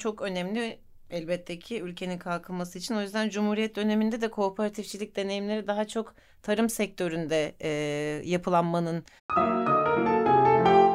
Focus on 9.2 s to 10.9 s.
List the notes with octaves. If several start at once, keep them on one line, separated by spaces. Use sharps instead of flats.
D#6
F#3 A#3 E5 E6
D3 D#5 D#6
A#4 A#5
F#3 A#3
A4 A5
C3 G#4 G#5
A4 A5
F3 A3
G4 G5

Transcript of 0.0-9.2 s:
çok önemli elbette ki ülkenin kalkınması için. O yüzden Cumhuriyet döneminde de kooperatifçilik deneyimleri daha çok tarım sektöründe e, yapılanmanın,